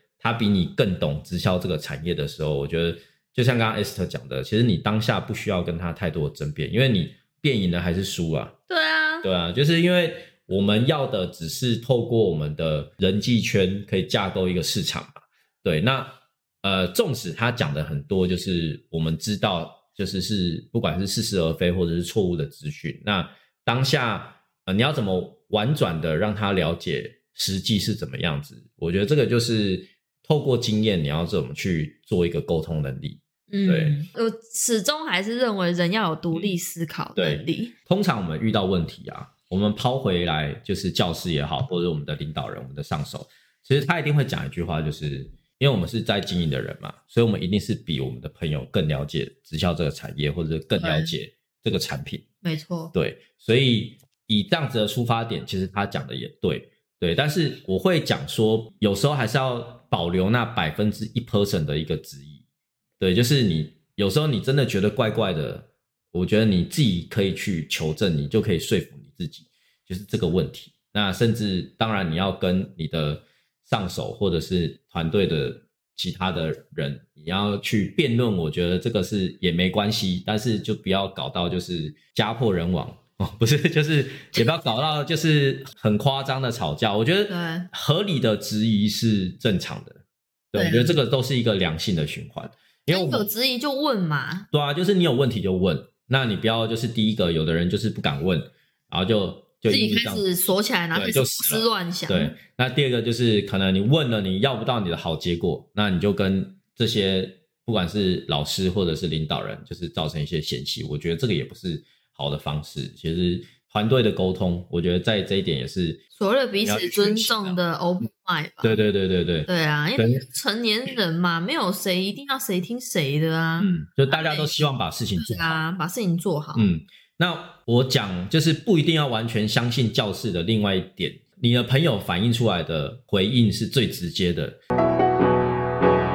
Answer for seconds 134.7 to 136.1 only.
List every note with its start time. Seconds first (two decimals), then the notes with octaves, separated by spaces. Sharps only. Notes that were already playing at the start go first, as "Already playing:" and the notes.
Already playing: E2 B2 F#3 F#4
134.78 E4 E5
134.99 F#4 F#5
135.19 E2 B2 F#3
135.81 E2 B2 F#3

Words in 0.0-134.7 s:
他比你更懂直销这个产业的时候，我觉得 就像刚刚 Esther 讲的，其实你当下不需要跟他太多的争辩，因为你辩赢了还是输啊。对啊，对啊，就是因为我们要的只是透过我们的人际圈可以架构一个市场嘛。对，那呃，纵使他讲的很多，就是我们知道，就是是不管是似是而非或者是错误的资讯，那当下呃你要怎么婉转的让他了解实际是怎么样子？我觉得这个就是透过经验，你要怎么去做一个沟通能力。嗯，对我始终还是认为人要有独立思考能力。通常我们遇到问题啊，我们抛回来就是教师也好，或者我们的领导人、我们的上手，其实他一定会讲一句话，就是因为我们是在经营的人嘛，所以我们一定是比我们的朋友更了解直销这个产业，或者是更了解这个产品。没错，对，所以以这样子的出发点，其实他讲的也对，对。但是我会讲说，有时候还是要 保留那百分之一 person 的一个质疑。对，就是你有时候你真的觉得怪怪的，我觉得你自己可以去求证，你就可以说服你自己，就是这个问题。那甚至当然你要跟你的上手或者是团队的其他的人，你要去辩论，我觉得这个是也没关系，但是就不要搞到就是家破人亡哦，不是，就是也不要搞到就是很夸张的吵架。我觉得合理的质疑是正常的，对，对我觉得这个都是一个良性的循环，因为我有们质疑就问嘛。对啊，就是你有问题就问，那你不要就是第一个，有的人就是不敢问，然后就就自己开始锁起来，然后开始胡思乱想。对，那第二个就是可能你问了，你要不到你的好结果，那你就跟这些不管是老师或者是领导人，就是造成一些嫌隙。我觉得这个也不是好的方式。其实 团队的沟通，我觉得在这一点也是，所谓的彼此尊重的 open mind 吧。对对对对对，对啊，因为成年人嘛，没有谁一定要谁听谁的啊。嗯，就大家都希望把事情做好。啊，把事情做好。嗯，那我讲就是不一定要完全相信教室的另外一点，你的朋友反映出来的回应是最直接的。